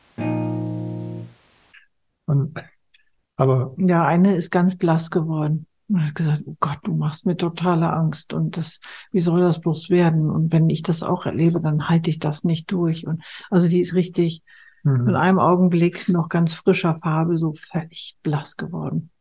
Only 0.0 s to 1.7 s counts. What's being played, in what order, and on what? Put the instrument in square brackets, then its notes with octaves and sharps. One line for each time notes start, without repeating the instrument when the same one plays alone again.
[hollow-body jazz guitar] A#2 F3 D#4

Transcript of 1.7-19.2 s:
Und, aber. Ja, eine ist ganz blass geworden. Und hat gesagt, oh Gott, du machst mir totale Angst und das, wie soll das bloß werden? Und wenn ich das auch erlebe, dann halte ich das nicht durch. Und also die ist richtig mhm. in einem Augenblick noch ganz frischer Farbe so völlig blass geworden.